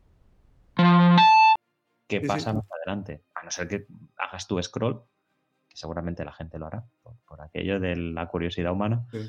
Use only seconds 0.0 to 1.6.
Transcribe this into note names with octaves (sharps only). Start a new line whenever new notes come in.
F3
A5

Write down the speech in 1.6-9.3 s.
qué pasa más adelante. A no ser que hagas tu scroll, seguramente la gente lo hará por, aquello de la curiosidad humana,